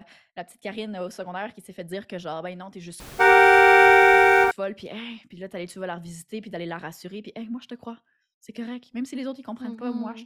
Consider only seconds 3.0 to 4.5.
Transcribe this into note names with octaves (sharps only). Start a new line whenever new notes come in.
G4 A#4 F#5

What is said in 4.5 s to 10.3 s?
folle, puis, puis là, t'allais, tu vas la revisiter, puis d'aller la rassurer, puis, hey, moi, je te crois. C'est correct. Même si les autres, ils comprennent pas, moi, je mm-hmm.